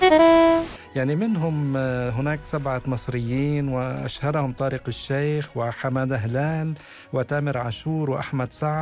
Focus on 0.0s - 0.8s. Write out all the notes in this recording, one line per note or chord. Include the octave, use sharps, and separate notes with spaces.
F#4
D#4
E4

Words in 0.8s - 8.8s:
يعني منهم هناك سبعة مصريين وأشهرهم طارق الشيخ وحمادة هلال وتامر عاشور وأحمد سعد.